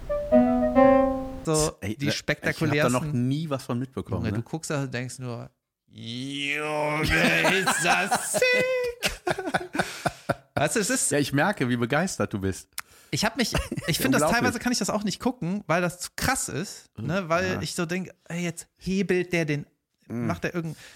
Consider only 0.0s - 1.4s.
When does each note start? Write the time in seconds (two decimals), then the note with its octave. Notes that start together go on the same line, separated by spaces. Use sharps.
0.09 D5
0.31 B3 D#5
0.46 E5
0.61 D#5
0.75 C4 C#5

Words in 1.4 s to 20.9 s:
sind so Ey, die da- Ich habe da spektakulärsten. noch nie was von mitbekommen. Junge, du ne? guckst da und denkst nur, Junge, ist das sick. Weißt du, es ist, Ja, ich merke, wie begeistert du bist. ich habe mich, ich finde das teilweise kann ich das auch nicht gucken, weil das zu krass ist, ne, weil Ja. ich so denke, ey, jetzt hebelt der den, macht der irgend,